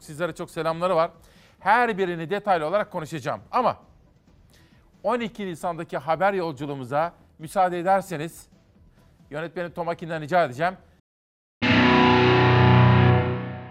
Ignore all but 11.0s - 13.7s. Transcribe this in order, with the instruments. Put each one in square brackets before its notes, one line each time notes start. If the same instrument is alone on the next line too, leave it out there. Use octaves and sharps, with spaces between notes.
[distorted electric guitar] F#2 B2